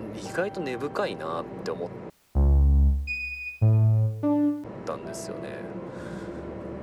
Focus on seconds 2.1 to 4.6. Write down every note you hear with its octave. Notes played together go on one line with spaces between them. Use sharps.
C#2
D#7
A2
D4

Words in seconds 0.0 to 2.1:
意外と根深いなって思っ